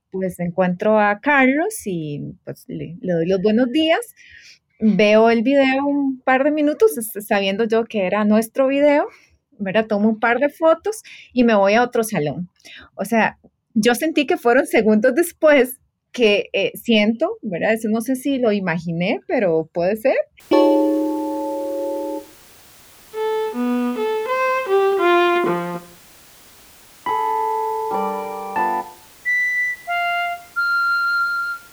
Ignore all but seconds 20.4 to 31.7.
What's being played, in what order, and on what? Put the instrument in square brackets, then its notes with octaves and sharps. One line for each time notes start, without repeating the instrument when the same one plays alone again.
[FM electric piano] D#4 F4 G4 G#4 C#5 A5
[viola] A4
B3
A4
C5
G4
F4
F3
[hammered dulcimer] G#4 A4 [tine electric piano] B5
[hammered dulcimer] G3 A#4 D5
[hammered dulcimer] B3 F4 B5 [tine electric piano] A5
[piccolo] B6
F5
F6